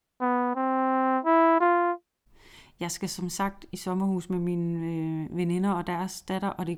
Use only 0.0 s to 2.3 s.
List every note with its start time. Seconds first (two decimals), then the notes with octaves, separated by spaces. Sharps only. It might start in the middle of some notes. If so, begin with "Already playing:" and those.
0.21 B3
0.56 C4
1.25 E4
1.60 F4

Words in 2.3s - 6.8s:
Jeg skal som sagt i sommerhus med mine øh, veninder og deres datter, og det